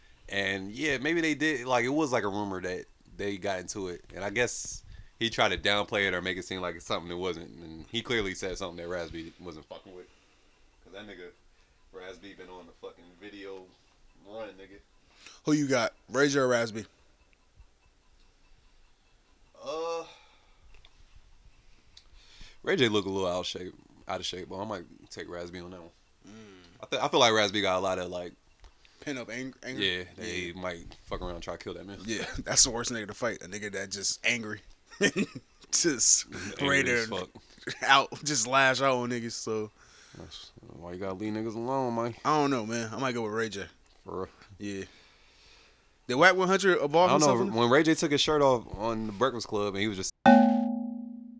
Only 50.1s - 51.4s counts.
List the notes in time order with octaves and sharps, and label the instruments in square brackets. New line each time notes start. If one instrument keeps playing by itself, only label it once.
[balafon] A3 B3 C#5 G#5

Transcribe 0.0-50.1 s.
and yeah, maybe they did. Like it was like a rumor that they got into it, and I guess he tried to downplay it or make it seem like it's something it wasn't, and he clearly said something that Raz B wasn't fucking with. Cause that nigga Raz B been on the fucking video run, nigga. Who you got, Ray J or Raz Uh, Ray J look a little out of shape, out of shape, but I might take Raz B on that one. Mm. I, th- I feel like Raz B got a lot of like, Pin up anger. anger? yeah, they might fuck around and try to kill that man. Yeah, that's the worst nigga to fight. A nigga that just angry, just Angry fuck. out, just lash out on niggas. So That's why you gotta leave niggas alone, man. I don't know, man. I might go with Ray J. For real. Yeah. Did Wack 100 I don't know. himself? When Ray J took his shirt off on the Breakfast Club and he was just